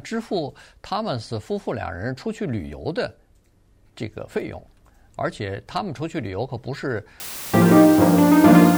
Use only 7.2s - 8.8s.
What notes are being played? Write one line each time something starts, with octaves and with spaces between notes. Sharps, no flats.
A2 F3 A#3 G4
F4
D#4 G4
G2 F3 A#3
D4
D#4
G2 F3 A#3 D4 F4
F4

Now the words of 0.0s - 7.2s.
支付 Thomas 夫妇两人出去旅游的 这个费用。而且他们出去旅游可不是